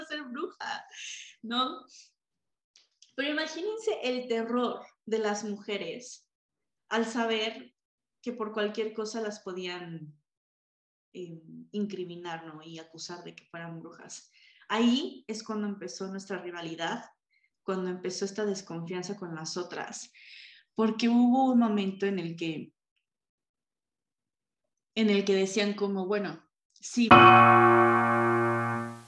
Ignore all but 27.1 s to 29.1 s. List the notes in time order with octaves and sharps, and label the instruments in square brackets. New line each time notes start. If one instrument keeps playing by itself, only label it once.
[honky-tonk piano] A#2 F#5 C#6 E6 D#7 F#7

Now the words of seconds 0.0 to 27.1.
ser bruja, ¿no? Pero imagínense el terror de las mujeres al saber que por cualquier cosa las podían eh, incriminar, ¿no? Y acusar de que fueran brujas. Ahí es cuando empezó nuestra rivalidad, cuando empezó esta desconfianza con las otras, porque hubo un momento en el que en el que decían como, bueno, si